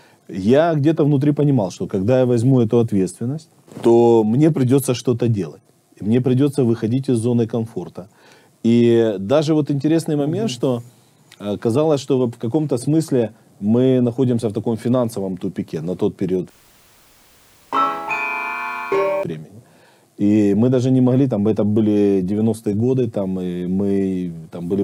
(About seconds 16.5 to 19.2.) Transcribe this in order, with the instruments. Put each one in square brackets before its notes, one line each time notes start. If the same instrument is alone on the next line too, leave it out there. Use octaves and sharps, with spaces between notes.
[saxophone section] E2 [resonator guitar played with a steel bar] C#4 E4 G#4 [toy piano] A#5 C#6 E6
[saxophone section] A3 B3 F4 [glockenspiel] A5 D7 D#7
[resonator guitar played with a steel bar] D#3 G3 C#5 [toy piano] G4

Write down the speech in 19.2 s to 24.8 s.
времени. И мы даже не могли, там, это были 90-е годы, там, и мы, там были